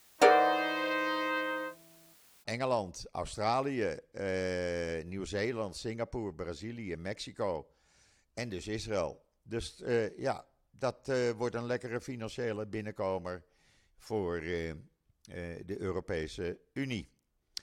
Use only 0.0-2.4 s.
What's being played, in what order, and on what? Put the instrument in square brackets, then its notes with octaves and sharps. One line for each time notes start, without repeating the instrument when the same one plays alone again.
[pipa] E3 A#4 D5 [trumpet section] D#4 C5 [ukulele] G#4 D#5 F#5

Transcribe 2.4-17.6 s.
Engeland, Australië, eh, Nieuw-Zeeland, Singapore, Brazilië, Mexico en dus Israël. Dus eh, ja, dat wordt een lekkere financiële binnenkomer voor de Europese Unie.